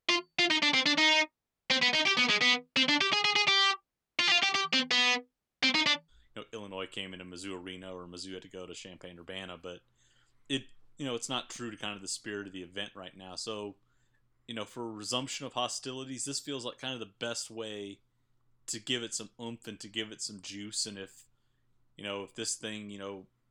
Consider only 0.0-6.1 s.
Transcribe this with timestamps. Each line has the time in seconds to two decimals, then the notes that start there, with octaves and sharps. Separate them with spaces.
0.09 F4
0.39 F4
0.50 D#4
0.62 D4
0.74 C4
0.86 D4
0.98 D#4
1.70 C4
1.82 B3
1.93 D#4
2.06 G4
2.17 B3
2.29 G#3
2.41 B3
2.77 C4
2.89 D4
3.01 G4
3.13 G#4
3.25 G#4
3.36 G#4
3.48 G4
4.19 F4
4.28 G4
4.31 F4
4.43 G4
4.55 G4
4.73 C4
4.91 B3
5.63 C4
5.75 D#4
5.86 D4